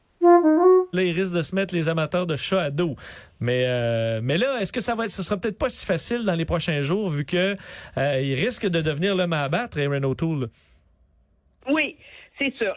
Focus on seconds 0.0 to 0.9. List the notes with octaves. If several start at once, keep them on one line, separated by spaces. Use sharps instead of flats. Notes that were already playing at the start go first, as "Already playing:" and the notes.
F4
D#4
F4
F#4